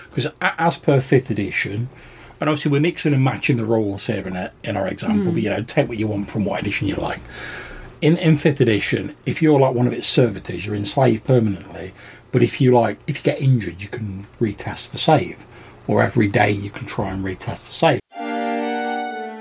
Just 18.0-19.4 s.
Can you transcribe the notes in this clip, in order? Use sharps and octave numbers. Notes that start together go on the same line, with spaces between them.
A#3 D4 G4 F5
F#5
A3